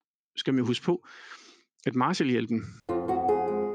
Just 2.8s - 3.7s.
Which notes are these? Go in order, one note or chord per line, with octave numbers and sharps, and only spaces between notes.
F2 F4
F2 F#4
F2 G#4
G#3